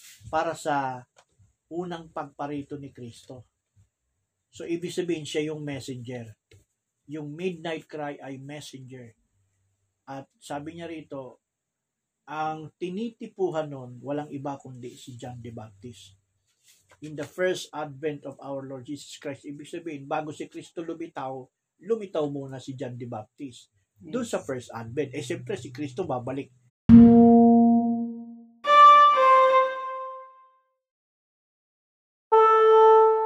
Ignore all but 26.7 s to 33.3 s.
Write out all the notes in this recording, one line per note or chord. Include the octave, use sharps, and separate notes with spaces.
A#3
D5
C5
A4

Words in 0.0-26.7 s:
para sa unang pagparito ni Kristo. So, ibig sabihin siya yung messenger. Yung midnight cry ay messenger. At sabi niya rito, ang tinitipuhan nun, walang iba kundi si John the Baptist. In the first advent of our Lord Jesus Christ, ibig sabihin, bago si Kristo lumitaw, lumitaw muna si John the Baptist. Doon sa first advent. Eh, siyempre, si Kristo babalik